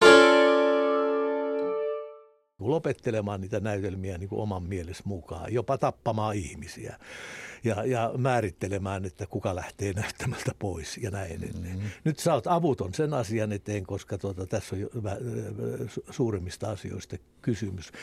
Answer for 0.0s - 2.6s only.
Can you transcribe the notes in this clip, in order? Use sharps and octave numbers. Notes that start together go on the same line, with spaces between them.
C#4 F4 A4 D5